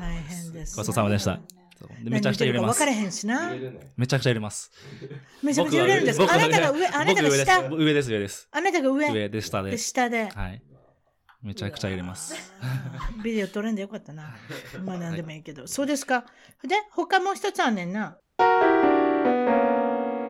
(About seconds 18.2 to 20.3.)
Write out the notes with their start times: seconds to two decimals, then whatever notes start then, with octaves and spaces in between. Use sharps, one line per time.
18.39 F#4 A#4
18.61 E4 G4
18.82 D4 F#4
19.25 B3
19.46 A#3 C#4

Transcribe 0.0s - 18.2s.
大変です。ごちそうさまでした。めちゃくちゃ揺れます分か。れへんしな。めちゃくちゃ揺れます。めちゃくちゃ揺れるんです。あなたが上、あなたが下。僕上です、上です。あなたが上。上で、下で、で。下で。はい。めちゃくちゃ揺れます。ビデオ撮れんでよかったな。まあなんでもいいけど。そうですか。で、他もう一つあんねんな。